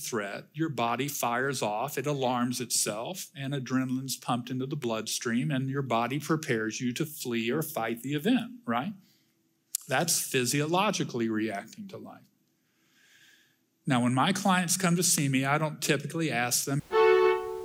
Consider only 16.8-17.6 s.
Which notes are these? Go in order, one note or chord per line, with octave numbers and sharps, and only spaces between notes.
F#4 A4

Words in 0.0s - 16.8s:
threat, your body fires off, it alarms itself, and adrenaline's pumped into the bloodstream, and your body prepares you to flee or fight the event, right? That's physiologically reacting to life. Now, when my clients come to see me, I don't typically ask them